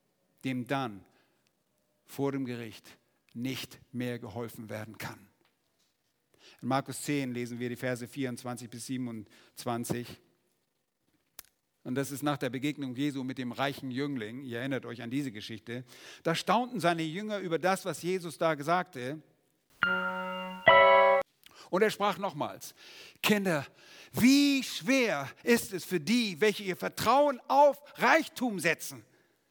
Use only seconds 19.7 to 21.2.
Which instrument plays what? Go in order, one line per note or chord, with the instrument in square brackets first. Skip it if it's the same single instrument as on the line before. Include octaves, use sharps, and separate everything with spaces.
[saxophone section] F#3 [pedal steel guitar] F6
[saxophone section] G3 C#5 [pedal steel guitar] E5 B5 E6